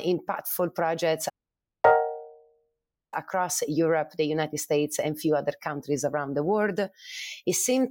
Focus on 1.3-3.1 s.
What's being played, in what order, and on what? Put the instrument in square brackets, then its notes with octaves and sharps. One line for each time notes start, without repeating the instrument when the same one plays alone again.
[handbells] A#4 C#5 D#5 F#5 G5 A#5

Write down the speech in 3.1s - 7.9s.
across Europe, the United States, and few other countries around the world, it seemed